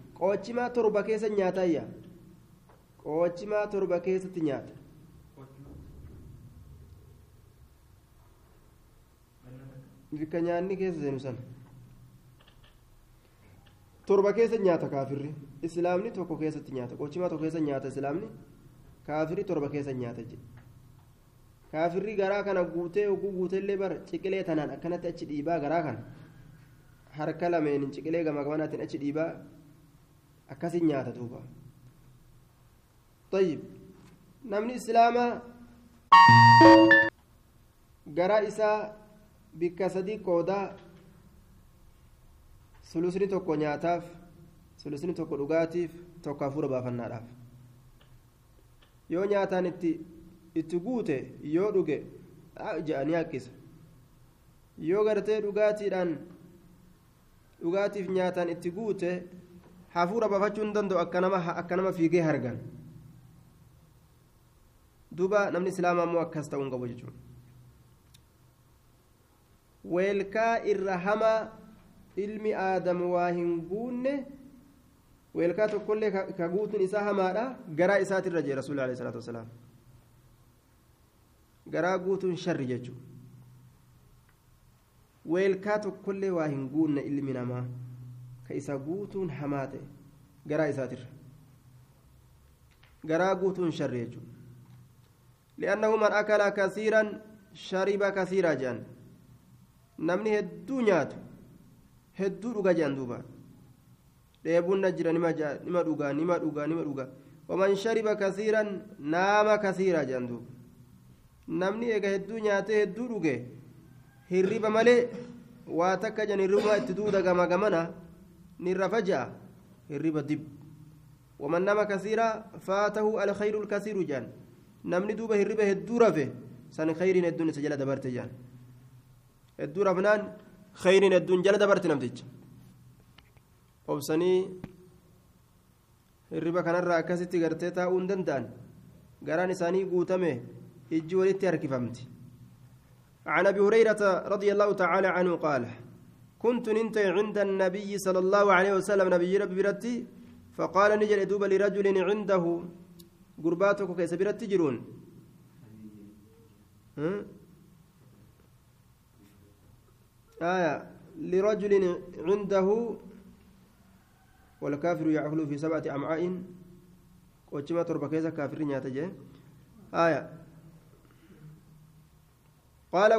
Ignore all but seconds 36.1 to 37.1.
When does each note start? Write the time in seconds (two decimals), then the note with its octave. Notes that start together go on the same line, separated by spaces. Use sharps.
36.12 A#5 C#6
36.29 A#2
36.61 E4 C#5
36.91 A6